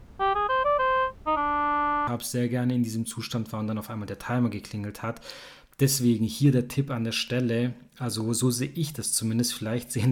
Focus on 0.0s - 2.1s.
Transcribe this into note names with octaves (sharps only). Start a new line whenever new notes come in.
G4
G#4
C5
D5
C5
D#4
D4